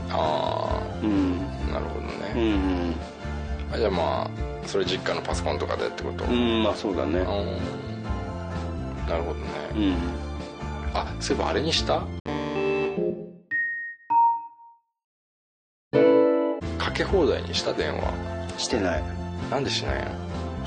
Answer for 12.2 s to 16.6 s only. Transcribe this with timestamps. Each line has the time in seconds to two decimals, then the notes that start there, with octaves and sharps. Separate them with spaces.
12.25 D#2 D3
12.56 G4 E6
12.97 F3 G#3
13.51 A#6
14.10 A#5
15.93 C#4 D#4 E4 A4 B4 D5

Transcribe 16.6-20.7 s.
かけ放題にした？電話。してない。なんでしないの？